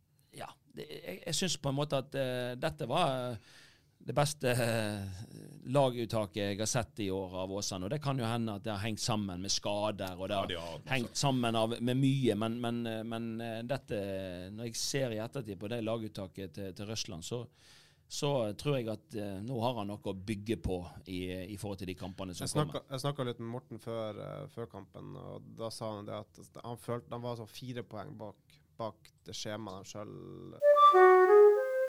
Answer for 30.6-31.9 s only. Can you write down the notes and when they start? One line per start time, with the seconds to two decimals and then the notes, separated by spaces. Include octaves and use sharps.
30.62 D5
30.75 D6
30.93 F#4
31.27 G#4
31.56 C5